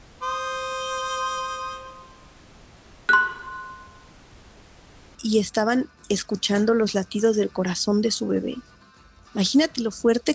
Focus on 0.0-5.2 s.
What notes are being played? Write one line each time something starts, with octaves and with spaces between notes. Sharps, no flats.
C5 D#6
C6 F#6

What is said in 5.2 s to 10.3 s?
y estaban escuchando los latidos del corazón de su bebé. Imagínate lo fuerte